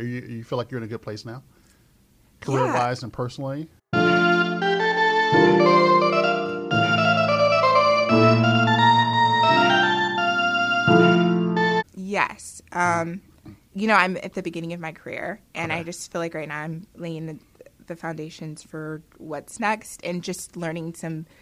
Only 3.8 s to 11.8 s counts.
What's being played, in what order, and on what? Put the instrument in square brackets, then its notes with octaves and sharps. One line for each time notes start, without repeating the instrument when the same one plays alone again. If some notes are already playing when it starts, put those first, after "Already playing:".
[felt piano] F3 A3 D4 [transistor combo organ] F4
[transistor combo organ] G4
A4
A4
[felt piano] E3 G3 D4 F4 A#4
[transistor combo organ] D5
C5
D5
E5
F5
[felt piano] A2 E3 A3 [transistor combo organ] F5
[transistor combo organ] E5
F5
E5
D5
D5
E5
C5
D5
[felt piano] A#2 A3 E4 [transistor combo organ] E5
[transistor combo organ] F5
F5
A5
A#5
A#5
E5
[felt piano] C3 G3 D4 F4
[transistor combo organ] F5
G5
A5
F5
[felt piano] F3 A3 E4
[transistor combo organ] A4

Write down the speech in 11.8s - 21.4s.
Yes. Um, you know, I'm at the beginning of my career, and I just feel like right now I'm laying the, the foundations for what's next and just learning some